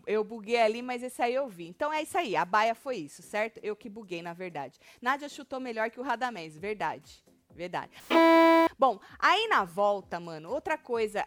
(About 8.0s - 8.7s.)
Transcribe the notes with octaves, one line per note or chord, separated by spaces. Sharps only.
E4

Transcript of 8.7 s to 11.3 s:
Bom, aí na volta, mano, outra coisa